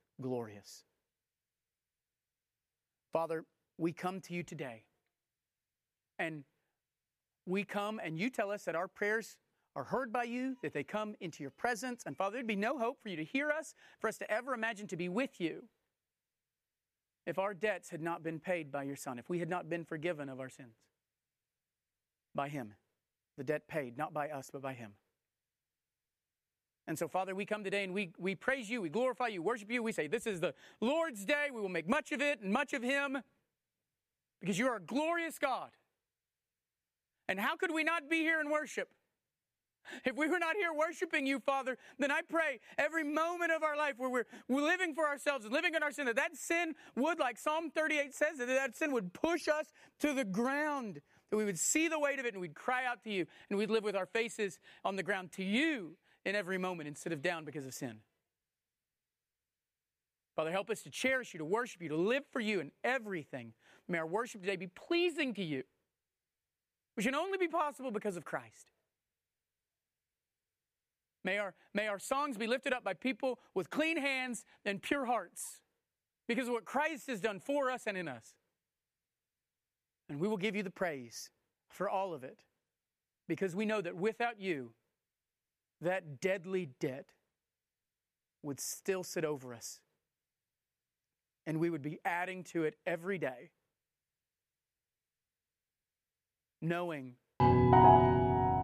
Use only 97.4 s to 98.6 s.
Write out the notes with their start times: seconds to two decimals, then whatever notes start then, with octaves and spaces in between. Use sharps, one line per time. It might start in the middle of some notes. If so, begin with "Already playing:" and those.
Already playing: F#1 E2 B2 G#5 B5
97.73 F#5 A#5
97.84 E5 G#5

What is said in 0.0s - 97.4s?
glorious. Father, we come to you today and we come and you tell us that our prayers are heard by you, that they come into your presence. And Father, there'd be no hope for you to hear us, for us to ever imagine to be with you if our debts had not been paid by your Son, if we had not been forgiven of our sins by Him. The debt paid, not by us, but by Him. And so, Father, we come today and we, we praise you, we glorify you, worship you. We say, This is the Lord's day. We will make much of it and much of Him because you are a glorious God. And how could we not be here and worship? If we were not here worshiping you, Father, then I pray every moment of our life where we're, we're living for ourselves and living in our sin, that that sin would, like Psalm 38 says, that that sin would push us to the ground, that we would see the weight of it and we'd cry out to you and we'd live with our faces on the ground to you in every moment instead of down because of sin. Father, help us to cherish you, to worship you, to live for you in everything. May our worship today be pleasing to you, which can only be possible because of Christ. May our, may our songs be lifted up by people with clean hands and pure hearts because of what Christ has done for us and in us. And we will give you the praise for all of it because we know that without you, that deadly debt would still sit over us. And we would be adding to it every day, knowing